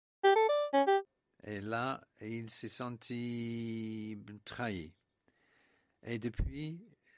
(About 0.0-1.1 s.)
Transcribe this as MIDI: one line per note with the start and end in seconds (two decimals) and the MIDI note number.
0.24 0.35 67
0.36 0.47 69
0.49 0.65 74
0.73 0.82 61
0.87 0.97 67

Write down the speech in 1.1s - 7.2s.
Et là, il s'est senti trahi. Et depuis,